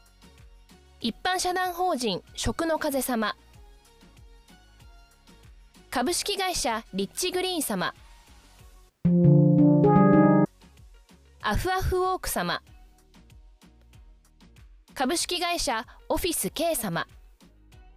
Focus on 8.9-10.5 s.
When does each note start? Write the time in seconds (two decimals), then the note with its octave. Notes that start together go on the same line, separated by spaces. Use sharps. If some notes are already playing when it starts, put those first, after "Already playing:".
9.05 F3
9.24 D3
9.58 D4
9.84 G#4
9.96 G3
10.13 D#4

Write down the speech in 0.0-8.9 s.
一般社団法人食の風様。株式会社リッチグリーン様。